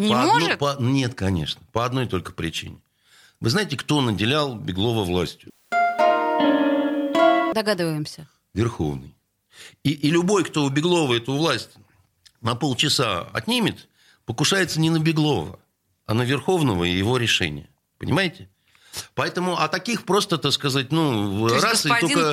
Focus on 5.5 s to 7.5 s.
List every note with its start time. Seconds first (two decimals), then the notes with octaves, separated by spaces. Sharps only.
5.72 F5
5.99 D#4 F4 A#4
6.40 C#4 D4
7.15 E4 C#5 F5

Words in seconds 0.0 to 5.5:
Не по может? по- нет, конечно. По одной только причине. Вы знаете, кто наделял Беглова властью?